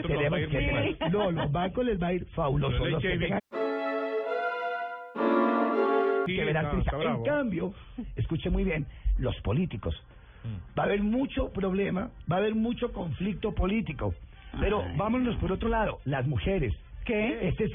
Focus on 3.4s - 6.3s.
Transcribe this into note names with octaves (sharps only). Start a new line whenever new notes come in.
C#4 A4 E5
B4 F5
A3 A#3 C#4 D4 E4 F4
C#4 G4 A4 F5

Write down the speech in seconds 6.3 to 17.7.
ver artistas. En cambio, escuche muy bien, los políticos. Mm. Va a haber mucho problema, va a haber mucho conflicto político. Pero Ay. vámonos por otro lado, las mujeres. ¿Qué? Este es